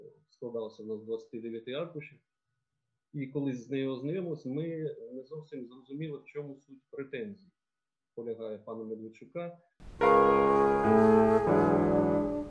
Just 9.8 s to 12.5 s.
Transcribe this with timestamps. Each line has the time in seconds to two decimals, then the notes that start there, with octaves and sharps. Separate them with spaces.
10.01 C#2 G#4 A#4 B4 F5 C#6
10.84 A2 A3
11.47 G#2 E3 F#3 D4